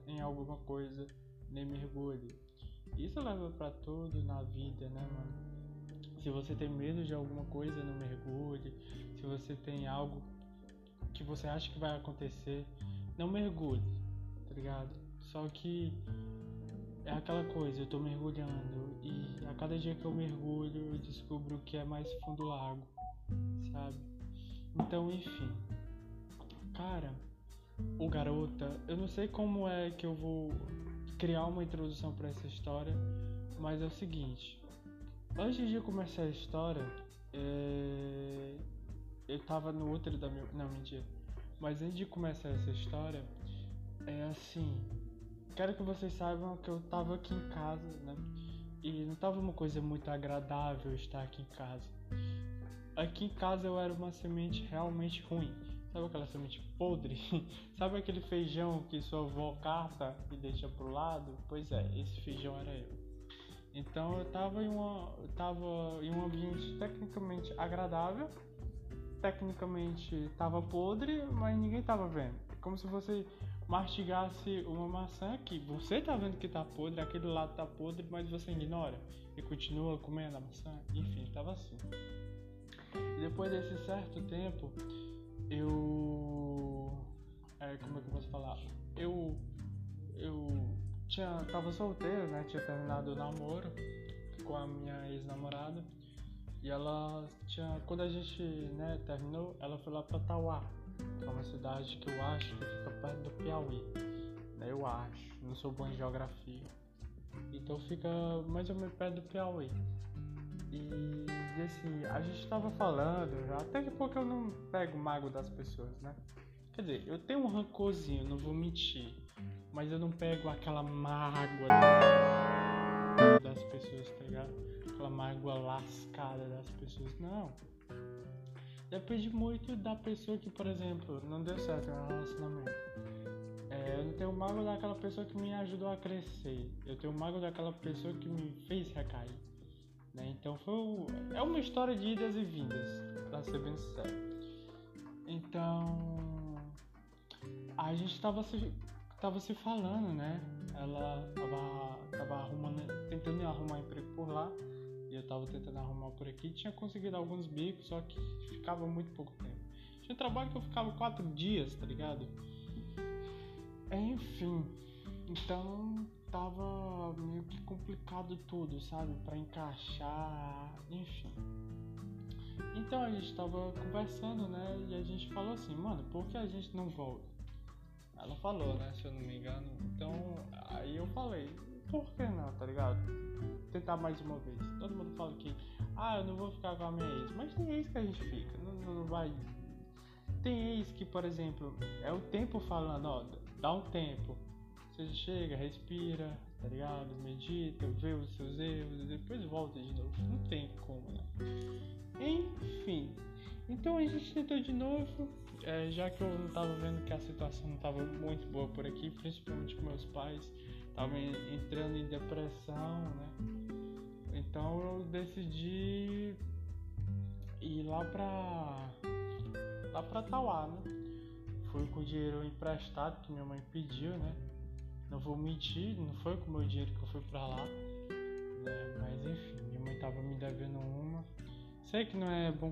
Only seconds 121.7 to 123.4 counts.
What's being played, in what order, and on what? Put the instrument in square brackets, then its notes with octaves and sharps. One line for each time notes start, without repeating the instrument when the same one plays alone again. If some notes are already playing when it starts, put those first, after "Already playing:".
Already playing: [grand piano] G#2 E3 F#5 G#5
D5
C#5
B2 A3 D5